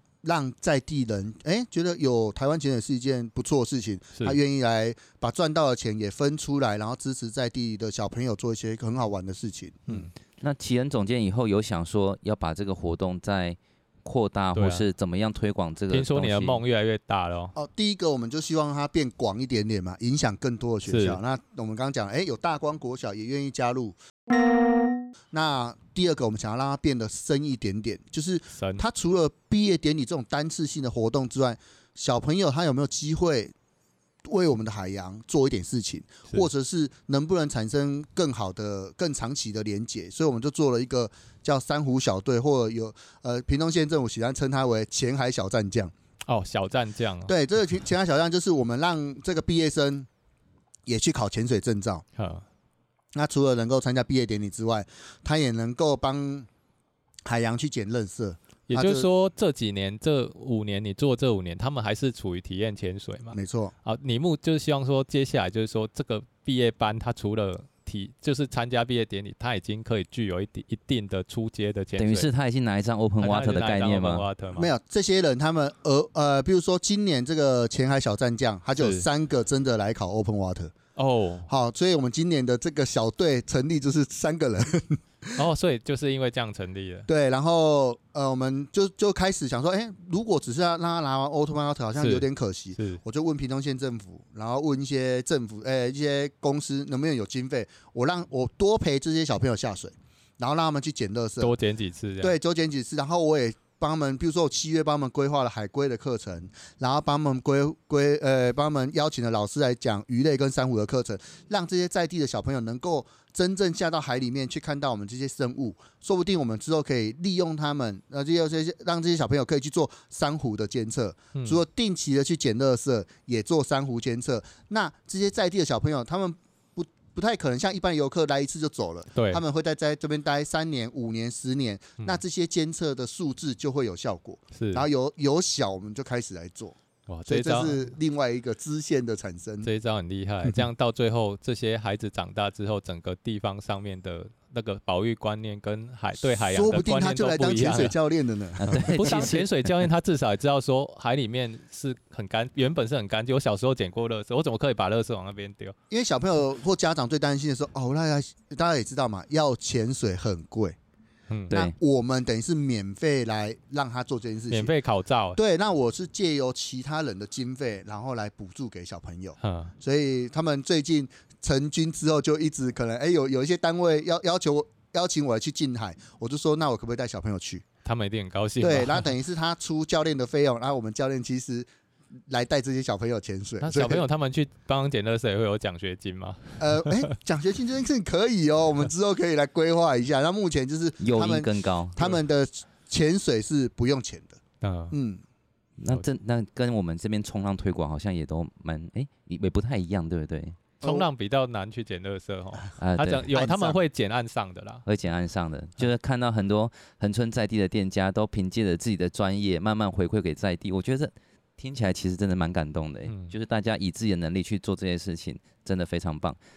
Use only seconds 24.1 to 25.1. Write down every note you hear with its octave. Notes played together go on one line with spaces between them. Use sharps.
A#3 B3 A#6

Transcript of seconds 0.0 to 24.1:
让在地人哎、欸、觉得有台湾潜水是一件不错的事情，他愿意来把赚到的钱也分出来，然后支持在地的小朋友做一些很好玩的事情。嗯，那奇恩总监以后有想说要把这个活动在。扩大或是怎么样推广这个？听说你的梦越来越大了哦。第一个我们就希望它变广一点点嘛，影响更多的学校。那我们刚刚讲，哎，有大光国小也愿意加入。